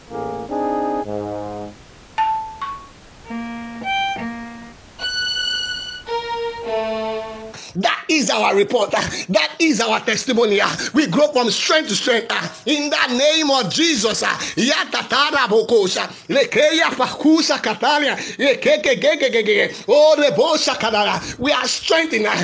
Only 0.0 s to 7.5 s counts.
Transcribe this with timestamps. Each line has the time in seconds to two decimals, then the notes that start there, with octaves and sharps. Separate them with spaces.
0.10 A1 A2 A#3 G#4
0.49 C4 D4 D#4 G#4
1.04 G#2
2.18 A5
2.62 C#6
3.26 A#3
3.84 G5
4.19 A#3
5.01 F#6
6.06 A#4
6.66 A3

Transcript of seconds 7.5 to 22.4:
That is our report. That is our testimony. We grow from strength to strength. In the name of Jesus. We are strengthened.